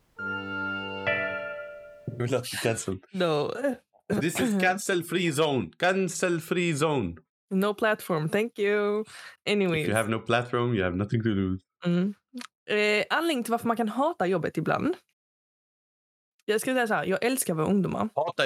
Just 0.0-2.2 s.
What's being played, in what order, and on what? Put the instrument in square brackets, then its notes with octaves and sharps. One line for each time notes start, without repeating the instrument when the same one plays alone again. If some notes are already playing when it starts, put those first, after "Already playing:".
[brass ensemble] G2 A4 [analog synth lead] F6
[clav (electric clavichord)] D5 E5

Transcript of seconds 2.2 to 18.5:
will not be cancelled. no. This is cancel free zone. Cancel free zone. No platform, thank you. If Anyways. you have no platform, you have nothing to lose. Mm. Eh, anledningen till varför man kan hata jobbet ibland. Jag ska säga så här, jag älskar våra ungdomar. Hata